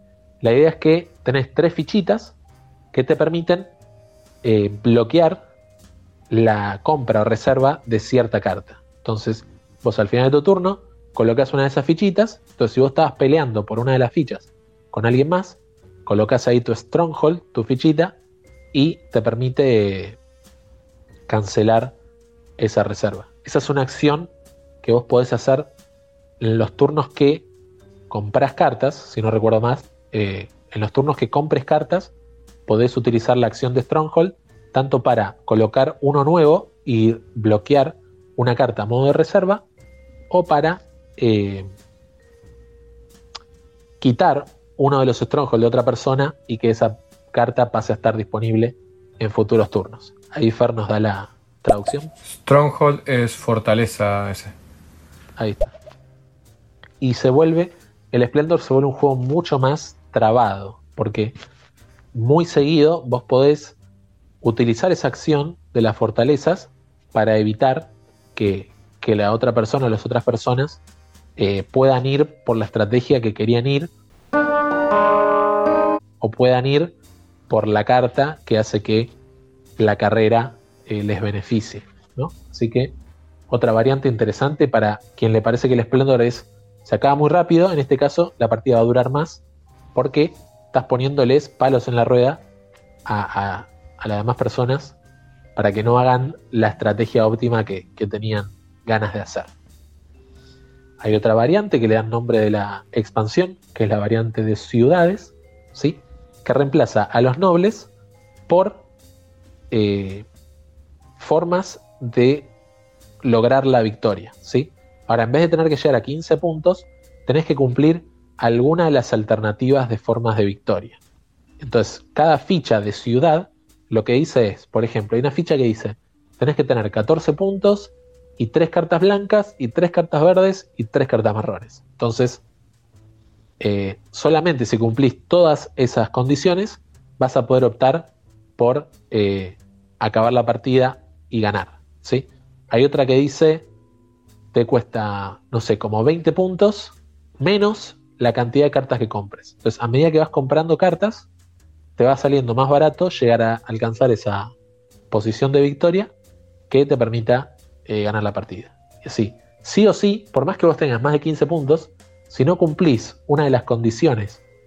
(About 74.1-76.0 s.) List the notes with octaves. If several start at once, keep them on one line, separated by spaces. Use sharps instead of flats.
D4
A#5
G#3
D#4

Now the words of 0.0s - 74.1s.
La idea es que tenés tres fichitas que te permiten bloquear la compra o reserva de cierta carta. Entonces, vos al final de tu turno colocas una de esas fichitas. Entonces, si vos estabas peleando por una de las fichas con alguien más, colocas ahí tu stronghold, tu fichita, y te permite cancelar esa reserva. Esa es una acción que vos podés hacer en los turnos que compras cartas, si no recuerdo más, eh, en los turnos que compres cartas, podés utilizar la acción de Stronghold tanto para colocar uno nuevo y bloquear una carta a modo de reserva, o para eh, quitar uno de los strongholds de otra persona y que esa carta pase a estar disponible en futuros turnos. Ahí Fer nos da la traducción. Stronghold es fortaleza ese. Ahí está. Y se vuelve, el Splendor se vuelve un juego mucho más trabado, porque muy seguido vos podés utilizar esa acción de las fortalezas para evitar que, la otra persona o las otras personas eh, puedan ir por la estrategia que querían ir